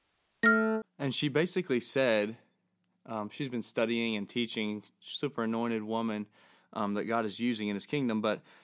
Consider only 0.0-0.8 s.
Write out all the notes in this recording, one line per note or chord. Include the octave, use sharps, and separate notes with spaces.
A3 F6 A#6